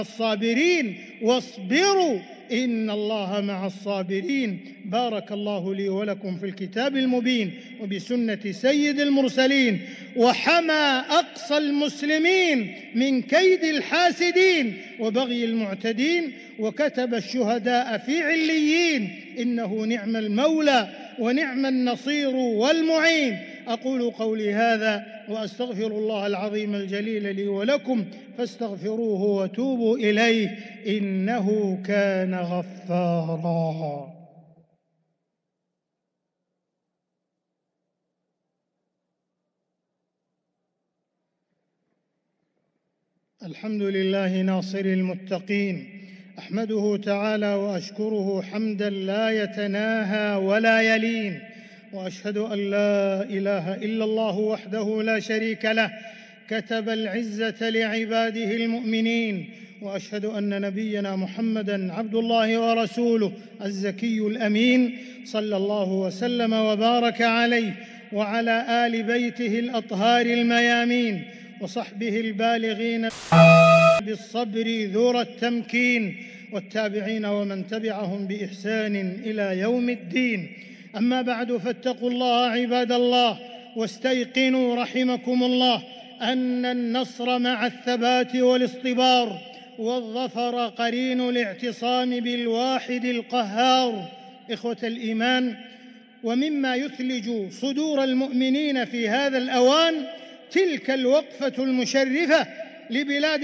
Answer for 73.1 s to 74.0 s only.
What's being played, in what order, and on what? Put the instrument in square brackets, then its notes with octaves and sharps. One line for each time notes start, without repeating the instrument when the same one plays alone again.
[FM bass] E3 [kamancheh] E5 D#6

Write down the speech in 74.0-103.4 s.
بالصبر ذور التمكين والتابعين ومن تبعهم بإحسان إلى يوم الدين. أما بعد فاتقوا الله عباد الله واستيقنوا رحمكم الله أن النصر مع الثبات والاصطبار والظفر قرين الاعتصام بالواحد القهار. إخوة الإيمان ومما يثلج صدور المؤمنين في هذا الأوان تلك الوقفة المشرفة لبلاد